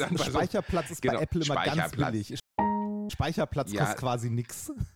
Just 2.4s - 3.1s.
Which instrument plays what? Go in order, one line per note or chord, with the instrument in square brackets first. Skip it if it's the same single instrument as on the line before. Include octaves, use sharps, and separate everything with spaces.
[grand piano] G#3 A#5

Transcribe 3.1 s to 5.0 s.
Speicherplatz Ja. kostet quasi nix.